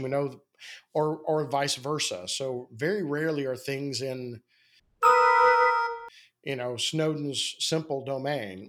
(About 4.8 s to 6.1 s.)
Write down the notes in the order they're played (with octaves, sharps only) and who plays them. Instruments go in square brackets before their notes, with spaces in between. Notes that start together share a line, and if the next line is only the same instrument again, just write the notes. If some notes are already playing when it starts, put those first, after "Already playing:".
[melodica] A#4 [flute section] B4 [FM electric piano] D#6 E6